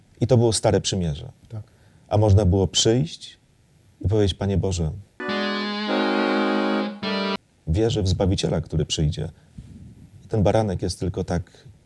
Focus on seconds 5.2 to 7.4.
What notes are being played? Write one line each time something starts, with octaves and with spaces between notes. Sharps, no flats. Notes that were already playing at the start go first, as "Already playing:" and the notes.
Already playing: B3 D4 F#4 B4 D5
G#3
C4 D#4 F#4 A#4 C#5
G3 A3 D4 G4 A#4 D#5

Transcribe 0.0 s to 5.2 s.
I to było stare przymierze. tak. A można było przyjść i powiedzieć: Panie Boże,